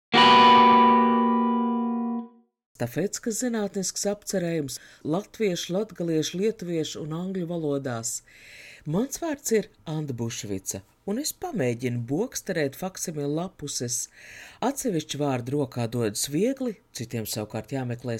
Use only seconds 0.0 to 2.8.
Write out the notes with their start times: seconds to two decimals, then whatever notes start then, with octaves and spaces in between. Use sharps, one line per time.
0.14 A#3 F#4 G4 B4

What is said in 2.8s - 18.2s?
Stafetskas zinātnisks apcerējums latviešu, latgaliešu, lietuviešu un angļu valodās. Mans vārds ir Anda Bušvica un es pamēģinu boksterēt faksimilu lapuses. Atsevišķi vārdi rokā dodas viegli, citiem savukārt jāmeklē